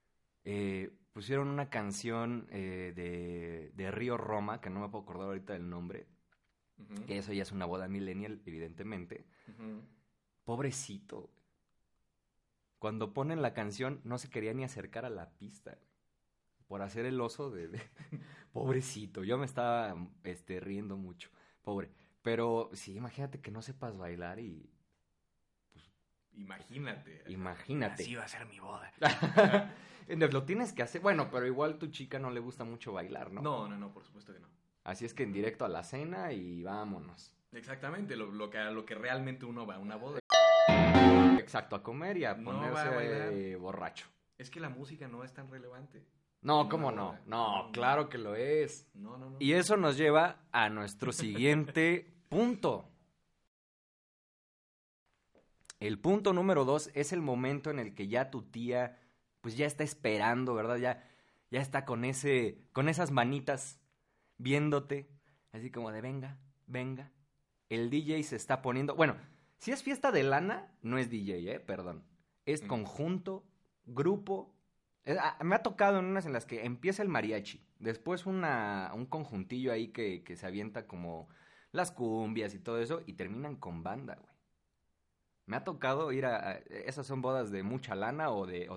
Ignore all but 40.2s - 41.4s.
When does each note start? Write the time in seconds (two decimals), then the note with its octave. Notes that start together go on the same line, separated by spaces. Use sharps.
40.30 E5 F#5 D6
40.69 E2 F3 G#3 A#5 C7
40.94 F#2 C4 G5